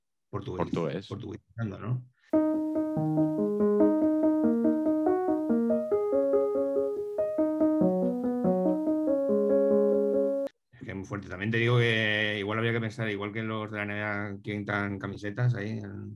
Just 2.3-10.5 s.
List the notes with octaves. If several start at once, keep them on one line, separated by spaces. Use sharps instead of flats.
D#4
D#4
D#4
D#3
D#4
G#3
G#3
D#4
D#4
D#4
A#3
D#4
D#4
F#4
D#4
A#3
D#5
G#4
C#4
G#4
C#4
G#4
G#4
D#5
D#4
D#4
F#3
B3
B3
F#3
D#4
D#4
C#4
G#3
C#4
G#3
C#4
C#4